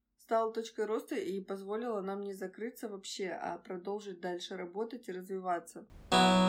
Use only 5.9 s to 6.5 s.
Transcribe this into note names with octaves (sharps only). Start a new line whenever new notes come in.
F#3 B3 E4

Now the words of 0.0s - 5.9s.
стало точкой роста и позволило нам не закрыться вообще, а продолжить дальше работать и развиваться.